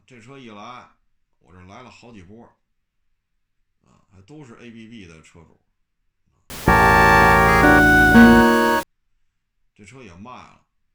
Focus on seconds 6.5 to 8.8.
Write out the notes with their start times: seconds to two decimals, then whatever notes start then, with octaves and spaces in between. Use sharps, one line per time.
6.67 A1 E2 B2 G4 A#4 C#5 A5
7.21 F#5
7.47 G#4
7.63 D4 F#4 F#5
8.14 A#3 D#4 F4 C#5 F#6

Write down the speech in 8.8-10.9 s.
这车也卖了，